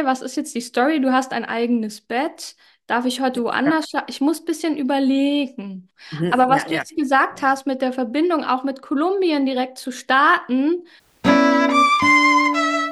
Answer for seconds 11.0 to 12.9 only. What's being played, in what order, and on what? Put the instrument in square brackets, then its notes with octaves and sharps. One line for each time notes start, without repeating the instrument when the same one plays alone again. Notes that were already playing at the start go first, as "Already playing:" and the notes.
[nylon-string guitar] B3 C#4 D5 [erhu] E4
[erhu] D6
[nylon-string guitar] D4 [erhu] C6
[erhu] E5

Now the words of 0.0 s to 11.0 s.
was ist jetzt die Story? Du hast ein eigenes Bett. Darf ich heute ja, woanders schlafen? Ich muss ein bisschen überlegen. mhm, Aber was ja, du ja, jetzt gesagt hast, mit der Verbindung auch mit Kolumbien direkt zu starten,